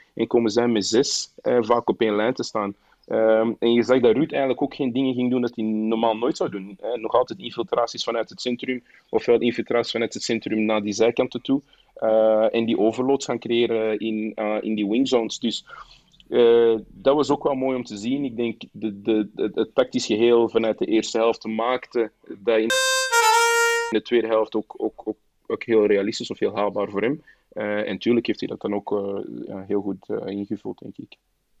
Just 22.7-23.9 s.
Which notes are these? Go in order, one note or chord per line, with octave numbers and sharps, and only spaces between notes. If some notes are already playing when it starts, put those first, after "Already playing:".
Already playing: C5
A#4
A4
A#4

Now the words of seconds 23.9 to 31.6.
de tweede helft ook, ook, ook, ook heel realistisch of heel haalbaar voor hem. en natuurlijk heeft hij dat dan ook heel goed ingevuld, denk ik.